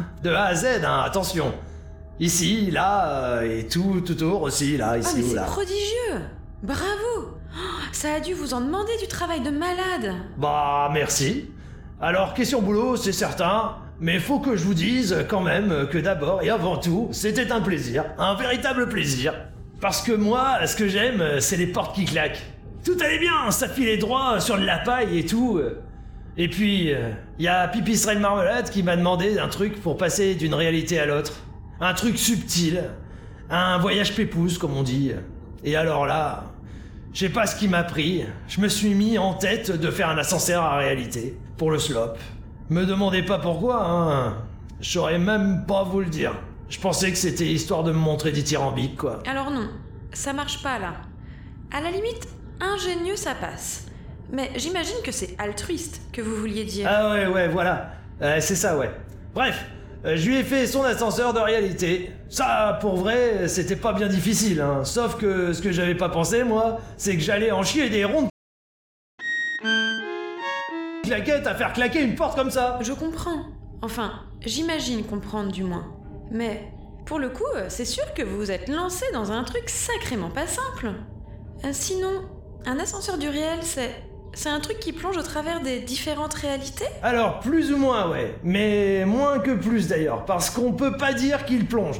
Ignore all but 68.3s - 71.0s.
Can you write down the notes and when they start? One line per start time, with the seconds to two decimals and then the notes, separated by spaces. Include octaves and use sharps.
69.21 A#6
69.61 A3 G6
70.01 F4 G#4
70.39 C#5 A#5
70.71 E4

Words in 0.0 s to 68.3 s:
De A à Z, hein, attention. Ici, là, euh, et tout, tout autour aussi, là, Ah, ici mais ou c'est là. prodigieux Bravo Oh, Ça a dû vous en demander du travail de malade Bah, merci. Alors, question boulot, c'est certain. Mais faut que je vous dise quand même que d'abord et avant tout, c'était un plaisir, un véritable plaisir. Parce que moi, ce que j'aime, c'est les portes qui claquent. Tout allait bien, ça filait droit sur de la paille et tout. Et puis, il y a Pipistrelle de Marmelade qui m'a demandé un truc pour passer d'une réalité à l'autre. Un truc subtil. Un voyage pépouze, comme on dit. Et alors là, je sais pas ce qui m'a pris. Je me suis mis en tête de faire un ascenseur à réalité. Pour le slop. Me demandez pas pourquoi, hein. Je saurais même pas vous le dire. Je pensais que c'était histoire de me montrer dithyrambique, quoi. Alors non, ça marche pas là. À la limite, ingénieux ça passe. Mais j'imagine que c'est altruiste que vous vouliez dire. Ah ouais, ouais, voilà. Euh, c'est ça, ouais. Bref, euh, je lui ai fait son ascenseur de réalité. Ça, pour vrai, c'était pas bien difficile, hein. Sauf que ce que j'avais pas pensé, moi, c'est que j'allais en chier des rondes